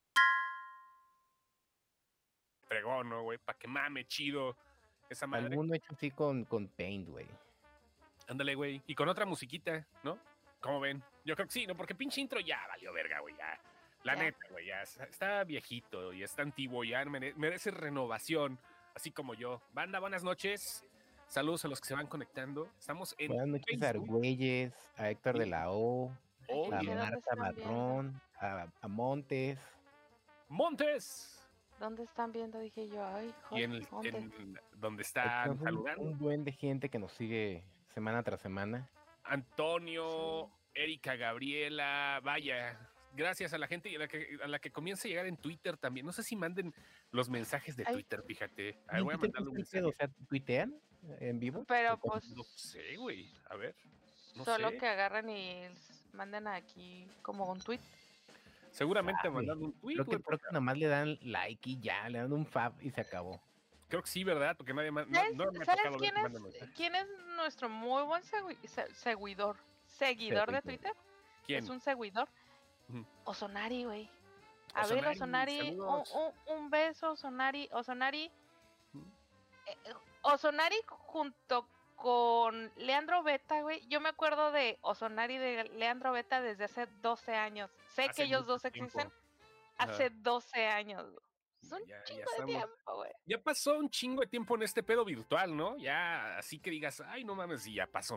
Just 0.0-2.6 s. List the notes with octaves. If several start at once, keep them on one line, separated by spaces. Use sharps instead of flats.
C6 F6 G#6 A#6 B6